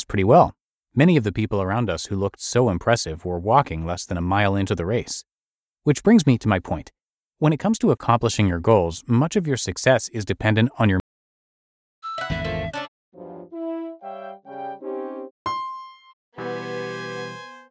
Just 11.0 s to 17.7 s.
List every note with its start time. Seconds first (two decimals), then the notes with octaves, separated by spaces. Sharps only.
12.03 E6
12.18 E4 F#5
12.30 G#1 E2 D3 E5
12.44 F3 A3 A#3
12.73 A3 C#4 D4 D5
13.14 E2 G2 F3 F#3
13.53 E4
14.02 G3 C#5 E5 F5 G5
14.46 C#3 G3 G5
14.81 C4 C#4 D#4 G4
15.46 C6
16.38 B2 E3 G3 B3 G4 C5 G#5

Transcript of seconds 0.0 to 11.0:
pretty well. Many of the people around us who looked so impressive were walking less than a mile into the race. Which brings me to my point. When it comes to accomplishing your goals, much of your success is dependent on your